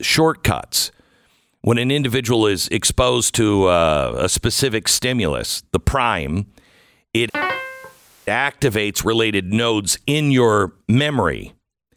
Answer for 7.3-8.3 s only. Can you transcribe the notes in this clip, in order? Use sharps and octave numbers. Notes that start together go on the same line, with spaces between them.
D4
F#4
C5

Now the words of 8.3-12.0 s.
activates related nodes in your memory.